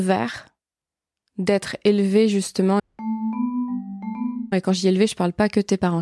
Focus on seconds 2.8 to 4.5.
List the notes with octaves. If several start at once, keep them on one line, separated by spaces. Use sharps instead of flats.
A3
B3
G3
A3
B3
A3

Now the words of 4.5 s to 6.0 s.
Et quand j'y élevé je parle pas que tes parents.